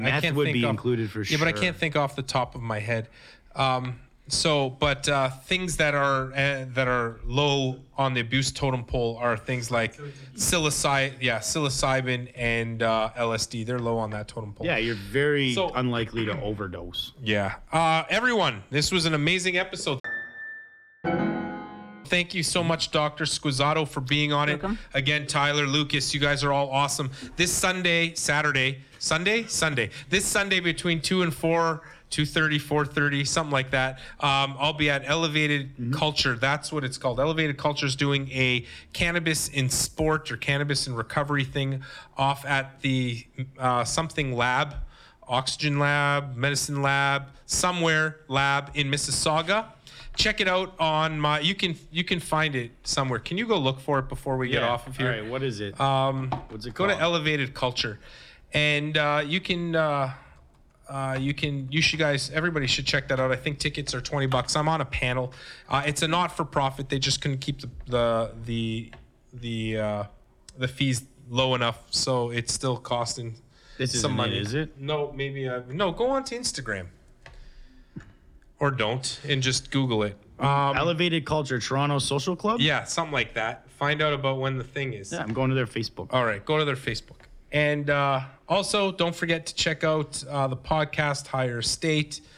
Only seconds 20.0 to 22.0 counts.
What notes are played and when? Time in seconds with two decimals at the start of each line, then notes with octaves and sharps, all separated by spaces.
20.04 A6
21.04 F#1 E3 F#5 C#7
21.19 G#3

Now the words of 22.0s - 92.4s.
Thank you so much, Dr. Squissato, for being on Welcome. it. Again, Tyler, Lucas, you guys are all awesome. This Sunday, Saturday, Sunday, Sunday, this Sunday between 2 and 4 2.30 4.30 something like that. Um, i'll be at elevated culture that's what it's called. Elevated culture is doing a cannabis in sport or cannabis in recovery thing off at the uh, something lab oxygen lab medicine lab somewhere lab in mississauga. Check it out on my you can you can find it somewhere. Can you go look for it before we get off of here? All right, what is it? um, What's it go to? Elevated Culture, and uh, you can uh, uh, you can you should guys everybody should check that out. I think tickets are twenty bucks. I'm on a panel. Uh, it's a not for profit. They just couldn't keep the the the the, uh, the fees low enough, so it's still costing This some money. is it? No, maybe uh, no. Go on to Instagram. Or don't, and just Google it. Um, Elevated Culture Toronto Social Club. yeah, something like that. Find out about when the thing is. Yeah, I'm going to their Facebook. All right, go to their Facebook. And uh, also, don't forget to check out uh, the podcast Higher Estate